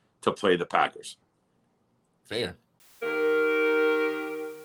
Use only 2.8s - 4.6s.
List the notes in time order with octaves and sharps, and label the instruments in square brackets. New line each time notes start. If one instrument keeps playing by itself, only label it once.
[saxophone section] D#3 G4 A#4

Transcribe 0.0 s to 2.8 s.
to play the Packers. Fair.